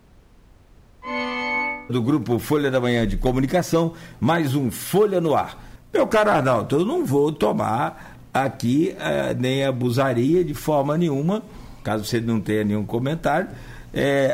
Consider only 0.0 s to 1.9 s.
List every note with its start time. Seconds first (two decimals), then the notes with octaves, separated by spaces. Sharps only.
1.04 B3 D4 C6 C#7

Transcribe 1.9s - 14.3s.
do grupo Folha da Manhã de Comunicação, mais um Folha no Ar. Meu caro Arnaldo, eu não vou tomar aqui eh, nem abusaria de forma nenhuma, caso você não tenha nenhum comentário é,